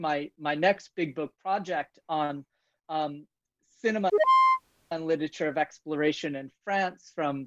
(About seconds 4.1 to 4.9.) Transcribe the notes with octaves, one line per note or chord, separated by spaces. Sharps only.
G#4
D#5
C6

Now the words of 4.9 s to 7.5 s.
and literature of exploration in France, from